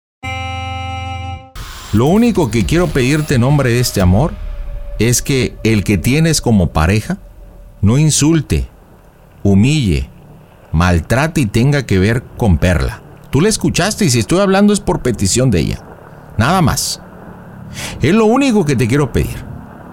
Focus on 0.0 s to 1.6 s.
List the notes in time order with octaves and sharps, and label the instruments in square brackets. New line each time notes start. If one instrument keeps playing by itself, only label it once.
[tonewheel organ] F2 A2 [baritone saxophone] C4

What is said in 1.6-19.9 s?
Lo único que quiero pedirte en nombre de este amor es que el que tienes como pareja no insulte, humille, maltrate y tenga que ver con Perla. Tú la escuchaste y si estoy hablando es por petición de ella. Nada más. Es lo único que te quiero pedir.